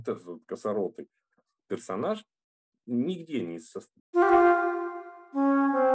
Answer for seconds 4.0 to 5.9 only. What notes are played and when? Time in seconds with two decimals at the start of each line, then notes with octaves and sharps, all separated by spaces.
4.14 F4
4.22 G4
4.29 F4
5.33 C#4
5.72 C4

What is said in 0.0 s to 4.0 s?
этот вот косоротый персонаж нигде не,